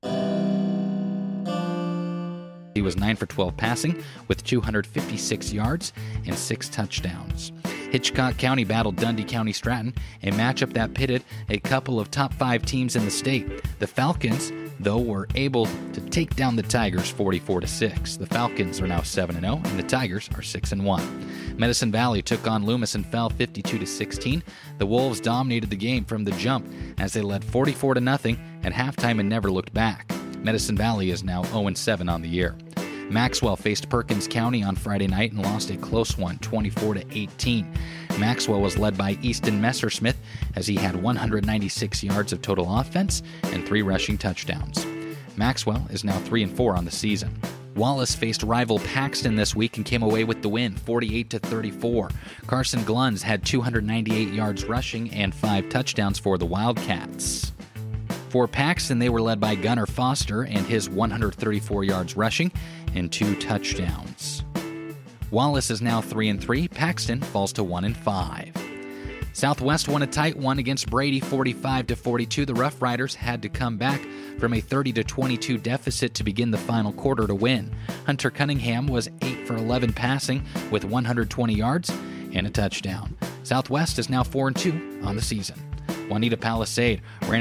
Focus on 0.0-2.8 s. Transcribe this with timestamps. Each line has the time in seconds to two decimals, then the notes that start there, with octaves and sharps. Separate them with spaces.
0.03 C2 B2 D#3 E3
1.46 F3 D4